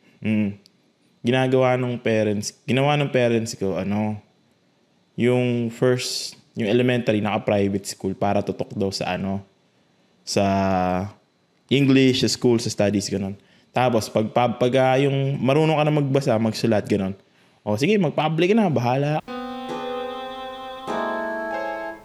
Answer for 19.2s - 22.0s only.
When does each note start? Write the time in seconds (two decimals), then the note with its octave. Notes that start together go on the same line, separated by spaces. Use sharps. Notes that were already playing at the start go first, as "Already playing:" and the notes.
19.28 B3 C4
19.69 D4 G#4 B4
20.87 G#3 A#3 D#4 E4 F#4 A4 D5
21.51 C5 C#5 G#5